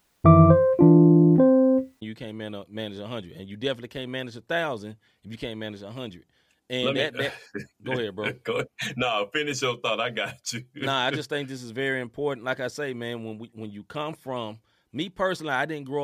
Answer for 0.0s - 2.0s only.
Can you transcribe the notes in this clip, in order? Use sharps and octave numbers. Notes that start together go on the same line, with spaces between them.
F#2 D#3 E3 E4 E5 D6
C5
E3 D4 F4
C4 C5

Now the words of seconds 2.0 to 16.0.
You can't man, manage a hundred, and you definitely can't manage a thousand if you can't manage a hundred. And that, that, go ahead, bro. Go ahead. No, finish your thought. I got you. nah, I just think this is very important. Like I say, man, when we when you come from me personally, I didn't grow